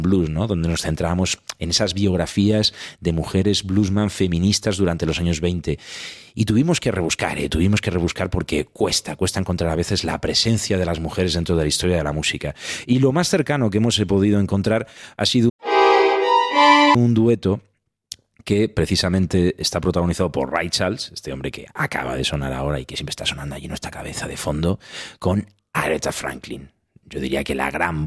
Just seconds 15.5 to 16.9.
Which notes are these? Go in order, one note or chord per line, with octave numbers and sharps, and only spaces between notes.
E4 G4 G#4 A#4 C5
B4 A#5 B5
D4 D5 A5 B5 C6 D7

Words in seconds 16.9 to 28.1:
un dueto que precisamente está protagonizado por Ray Charles, este hombre que acaba de sonar ahora y que siempre está sonando allí en nuestra cabeza de fondo, con Aretha Franklin. Yo diría que la gran